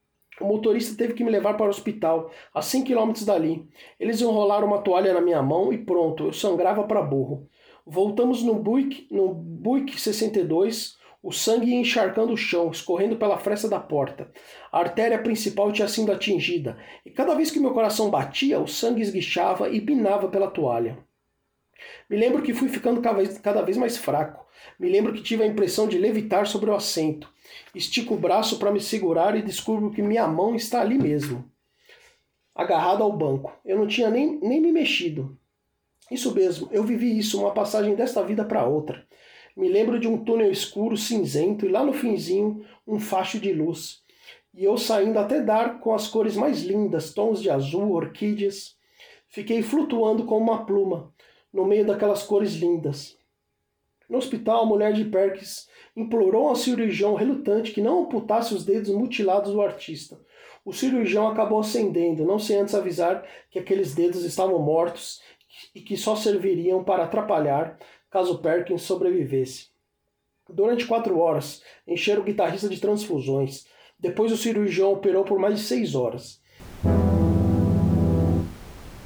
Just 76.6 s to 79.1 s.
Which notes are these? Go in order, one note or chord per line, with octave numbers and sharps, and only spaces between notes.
F2 G#2 E3 G3 B3